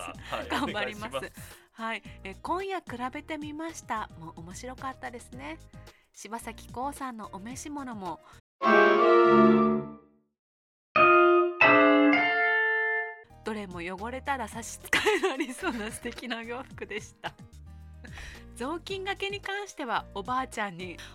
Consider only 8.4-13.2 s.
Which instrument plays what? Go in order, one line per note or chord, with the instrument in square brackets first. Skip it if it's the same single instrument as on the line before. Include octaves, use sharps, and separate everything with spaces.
[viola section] G#3 E4 [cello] A#3 [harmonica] F4 C#5 [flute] G4
[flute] F4 [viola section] A#4 E5 [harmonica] D6
[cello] D2
[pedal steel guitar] F4 D#5
D4 G#4 C5 E5 A5
A4 F5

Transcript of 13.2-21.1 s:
どれも汚れたら差し支えのありそうな素敵な洋服でした。雑巾がけに関してはおばあちゃんに